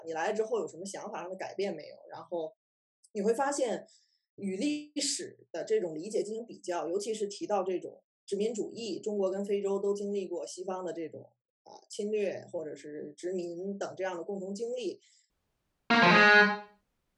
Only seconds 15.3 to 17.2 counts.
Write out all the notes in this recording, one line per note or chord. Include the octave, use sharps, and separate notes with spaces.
A#3
F3
G#3